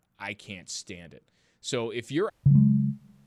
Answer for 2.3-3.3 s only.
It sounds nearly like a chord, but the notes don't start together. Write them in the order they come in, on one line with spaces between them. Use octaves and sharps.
C#3 F#3 G#3